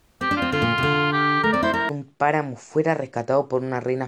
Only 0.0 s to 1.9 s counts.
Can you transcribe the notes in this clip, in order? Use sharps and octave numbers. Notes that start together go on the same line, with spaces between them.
C4 G4
D4
F4
C4
D3 F4
A#2
C3
D3
G4
A3 A#4
C4 D5
E4 C5
E4 A#4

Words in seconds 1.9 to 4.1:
un páramo fuera rescatado por una reina